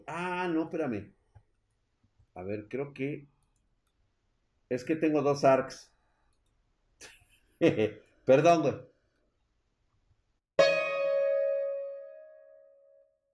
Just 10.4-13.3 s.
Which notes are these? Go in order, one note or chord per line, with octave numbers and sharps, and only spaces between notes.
C#5 D#5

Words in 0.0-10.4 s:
Ah, no, espérame. A ver, creo que. Es que tengo dos arcs. Perdón, güey.